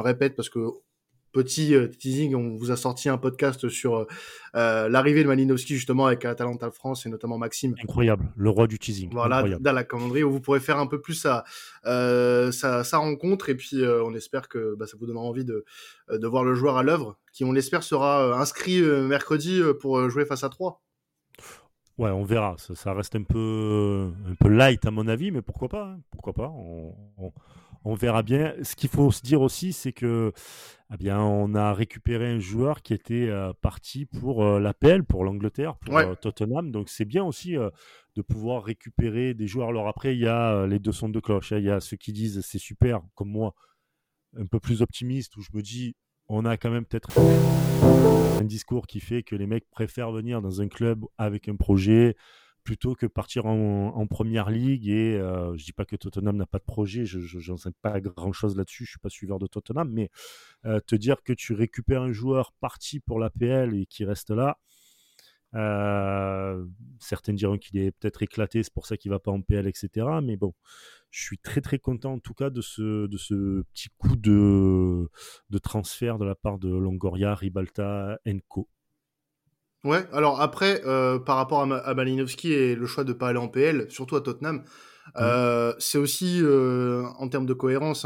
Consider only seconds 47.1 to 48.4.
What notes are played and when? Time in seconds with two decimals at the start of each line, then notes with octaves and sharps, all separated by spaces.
47.16 C2 C3 E3 B4
47.82 C2 C3 E3 C5
48.04 A4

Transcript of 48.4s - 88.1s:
un discours qui fait que les mecs préfèrent venir dans un club avec un projet plutôt que partir en, première ligue et euh, je dis pas que Tottenham n'a pas de projet, je j'en sais pas grand chose là-dessus, je suis pas suiveur de Tottenham, mais euh, te dire que tu récupères un joueur parti pour l'APL et qui reste là, euh, certains diront qu'il est peut-être éclaté, c'est pour ça qu'il va pas en PL, etc. Mais bon, je suis très très content en tout cas de ce de ce petit coup de de transfert de la part de Longoria, Ribalta, Enco. Ouais, alors après, euh, par rapport à, à, Malinowski et le choix de pas aller en PL, surtout à Tottenham, euh, c'est aussi euh, en termes de cohérence,